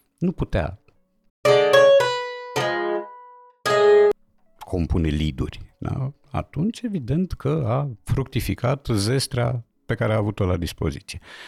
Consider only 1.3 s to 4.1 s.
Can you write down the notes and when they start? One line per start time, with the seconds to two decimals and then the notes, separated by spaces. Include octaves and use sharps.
1.45 D3 G#3 D5
1.73 C#5
2.00 B4
2.56 D3 F3 G#3
3.66 A2 G#3 G#4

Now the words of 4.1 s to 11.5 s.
compune liduri. Da? Atunci, evident că a fructificat zestrea pe care a avut-o la dispoziție.